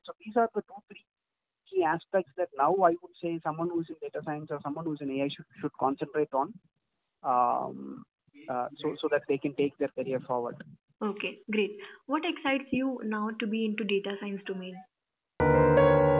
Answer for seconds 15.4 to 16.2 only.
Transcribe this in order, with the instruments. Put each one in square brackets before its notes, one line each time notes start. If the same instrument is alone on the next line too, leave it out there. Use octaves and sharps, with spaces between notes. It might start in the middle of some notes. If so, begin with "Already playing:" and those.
Already playing: [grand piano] D#2 D3 A#4 B4
C5
C#5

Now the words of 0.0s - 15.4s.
So these are the two three key aspects that now I would say someone who's in data science or someone who's in AI should should concentrate on, um, uh, so so that they can take their career forward. Okay, great. What excites you now to be into data science domain?